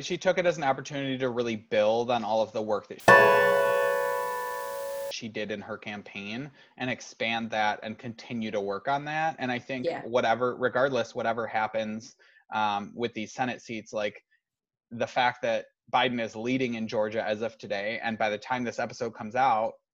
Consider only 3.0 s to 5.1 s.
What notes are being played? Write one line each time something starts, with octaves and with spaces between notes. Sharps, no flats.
B4 C#5 A5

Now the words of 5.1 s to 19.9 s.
she did in her campaign and expand that and continue to work on that. And I think yeah. whatever, regardless, whatever happens um, with these Senate seats, like the fact that Biden is leading in Georgia as of today, and by the time this episode comes out,